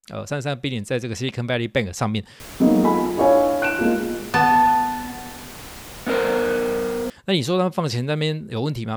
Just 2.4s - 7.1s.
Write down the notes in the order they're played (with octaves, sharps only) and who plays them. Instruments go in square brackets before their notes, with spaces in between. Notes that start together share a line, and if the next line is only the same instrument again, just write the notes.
[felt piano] F#3 G#3 A#3 B3 D#4
F4 A4 G#5 B5
D4 E4 C#5 F5 G#5
F#6 D7 E7
G#3 A#3 F4
[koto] B3 A5
[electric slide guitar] B3 D#4 E4 A#4 C5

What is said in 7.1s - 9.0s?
那你说他放钱那边有问题吗？